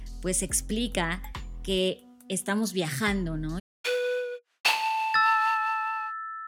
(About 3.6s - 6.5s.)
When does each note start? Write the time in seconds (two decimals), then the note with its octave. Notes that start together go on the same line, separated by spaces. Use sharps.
3.85 B4
4.65 A5
5.14 E6 A6